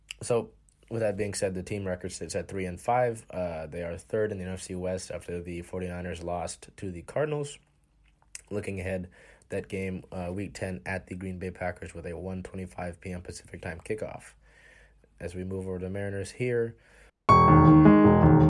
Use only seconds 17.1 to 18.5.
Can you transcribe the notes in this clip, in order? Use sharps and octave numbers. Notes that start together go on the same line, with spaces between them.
E1 C#6
D#2
D#3
G#3
E1
D#2